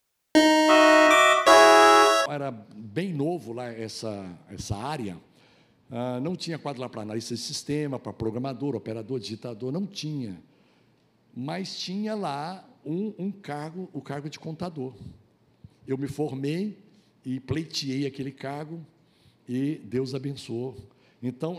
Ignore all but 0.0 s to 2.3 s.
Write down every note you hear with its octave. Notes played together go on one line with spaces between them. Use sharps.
D#4
F#4 D#5 E5
D6
E4 F#4 G#4 C#5 E5